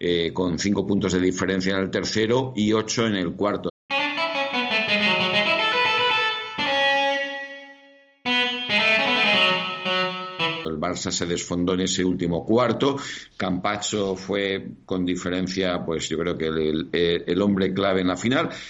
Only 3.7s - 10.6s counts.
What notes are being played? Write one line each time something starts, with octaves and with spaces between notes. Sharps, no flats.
C#4
D4
E4
C#4
B3
A3
G#3
G#3
F#3
F#3
G#3
E4
A4
B4
A4
B4
A4
D4
C#4
B3
G#3
A3
C#4
B3
A3
G#3
F#3
F#3
E3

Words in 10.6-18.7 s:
El Barça se desfondó en ese último cuarto, Campacho fue con diferencia, pues yo creo que el, hombre clave en la final.